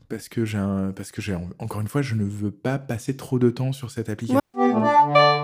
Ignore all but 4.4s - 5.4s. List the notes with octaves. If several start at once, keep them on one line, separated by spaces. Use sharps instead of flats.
B3 G4
A#2 A3
D4 D5
D3
D5